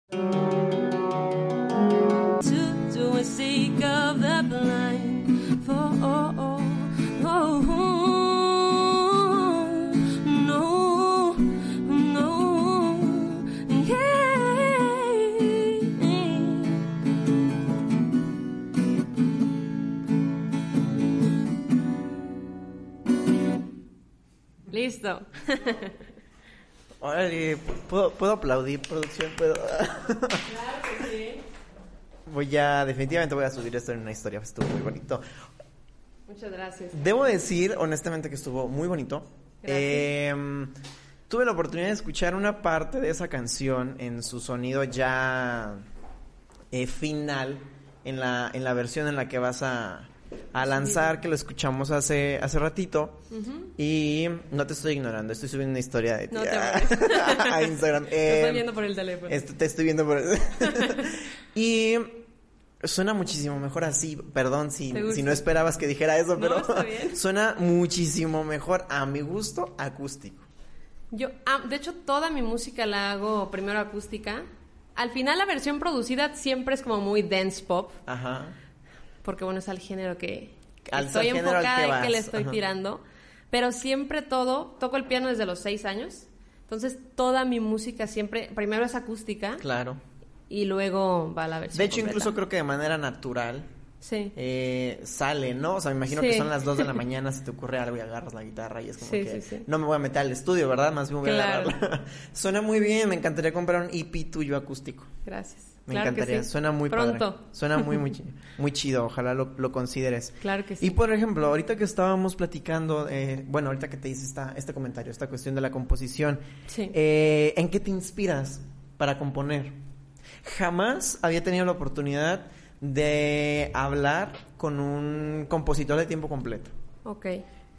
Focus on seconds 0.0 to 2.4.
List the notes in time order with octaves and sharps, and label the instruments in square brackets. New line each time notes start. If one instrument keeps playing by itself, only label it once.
[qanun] F#3 [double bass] G3
[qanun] D#3
D#3
B3
F#3
D#3
D#3
B3
[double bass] G#3 [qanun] A#3
[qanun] F#3
F#4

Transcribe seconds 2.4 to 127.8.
to do is take of the blindfold. Oh, no, Listo. Órale, ¿puedo, ¿puedo aplaudir, producción? ¿Puedo? Claro que sí. voy a, definitivamente voy a subir esto en una historia, estuvo muy bonito. Muchas gracias. Debo decir, honestamente, que estuvo muy bonito. Eh, tuve la oportunidad de escuchar una parte de esa canción en su sonido ya eh, final, en la, en la versión en la que vas a, a lanzar, que lo escuchamos hace, hace ratito. Y no te estoy ignorando, estoy subiendo una historia de ti No te a Instagram. Te Eh, estoy viendo por el teléfono. esto- te estoy viendo por... y suena muchísimo mejor así. Perdón si, si no esperabas que dijera eso, pero suena muchísimo mejor a mi gusto acústico. Yo, ah, de hecho, toda mi música la hago primero acústica. Al final, la versión producida siempre es como muy dance pop, Ajá. Porque bueno, es al género que, que Al estoy género al enfocada que y que vas, le estoy ajá. tirando. Pero siempre todo, toco el piano desde los seis años. Entonces, toda mi música siempre, primero es acústica Claro. y luego va la versión. De hecho, completa. incluso creo que de manera natural Sí. eh, sale, ¿no? O sea, me imagino Sí. que son las 2 de la mañana, se te ocurre algo y agarras la guitarra y es como Sí, que sí, sí. no me voy a meter al estudio, ¿verdad? Más bien voy a agarrarla. Suena muy bien, me encantaría comprar un EP tuyo acústico. Gracias. Me Claro encantaría, sí. suena muy Pronto. padre. Suena muy, muy, muy chido, ojalá lo, lo consideres. Claro que sí. Y por ejemplo, ahorita que estábamos platicando, eh, bueno, ahorita que te hice esta, este comentario, esta cuestión de la composición, Sí. eh, ¿en qué te inspiras para componer? Jamás había tenido la oportunidad de hablar con un compositor de tiempo completo. Ok.